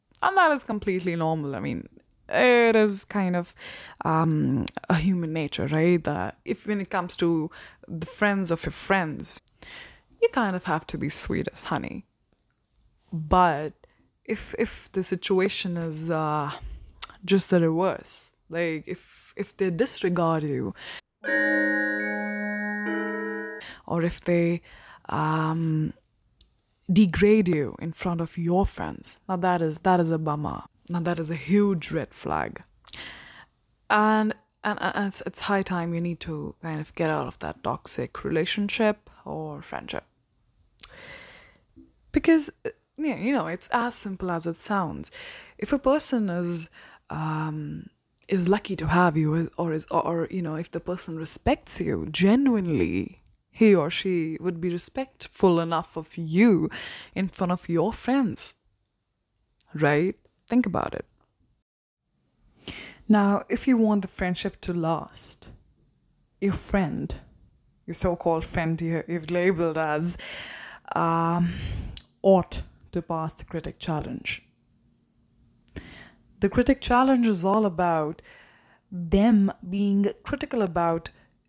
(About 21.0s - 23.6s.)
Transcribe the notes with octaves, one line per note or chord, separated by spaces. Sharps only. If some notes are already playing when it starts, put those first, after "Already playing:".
G#3 D#4 C5 C#5 F#6 G#6 A#6
C#7
E4 A4 F#6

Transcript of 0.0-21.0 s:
And that is completely normal. I mean, it is kind of um, a human nature, right? That if when it comes to the friends of your friends, you kind of have to be sweet as honey. But if if the situation is uh, just the reverse, like if if they disregard you,